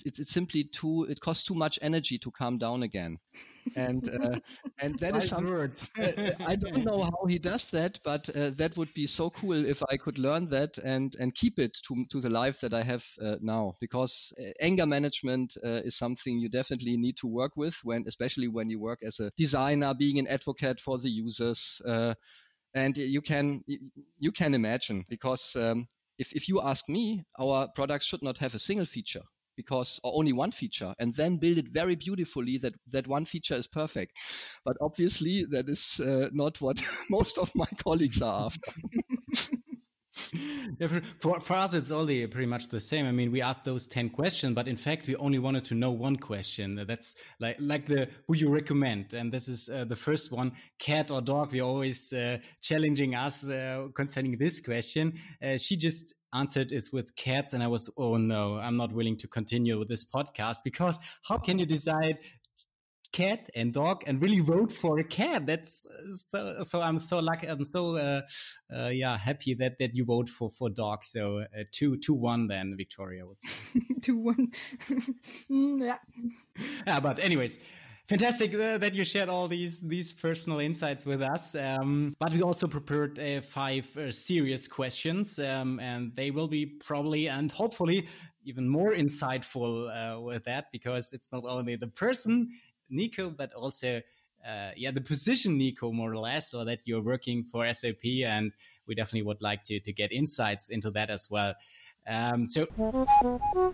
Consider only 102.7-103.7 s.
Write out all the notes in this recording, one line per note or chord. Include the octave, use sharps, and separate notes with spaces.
A3
C4
G#5
B3
G#5
F#4